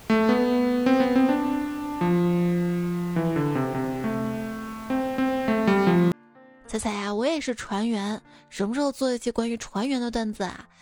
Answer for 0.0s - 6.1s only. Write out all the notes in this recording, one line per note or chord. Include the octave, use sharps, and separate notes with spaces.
A3
B3
C4
B3
C4
D4
F3
E3
D3
C3
C3
A3
C4
C4
A3
G3
F3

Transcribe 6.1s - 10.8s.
：“彩彩呀，我也是船员，什么时候做一期关于船员的段子啊？